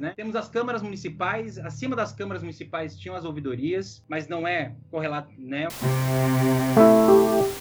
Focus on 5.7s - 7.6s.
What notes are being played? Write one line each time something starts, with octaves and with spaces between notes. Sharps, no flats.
C3
A3 E4
G4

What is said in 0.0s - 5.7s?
né? Temos as câmaras municipais, acima das câmaras municipais tinham as ouvidorias, mas não é correlato, né?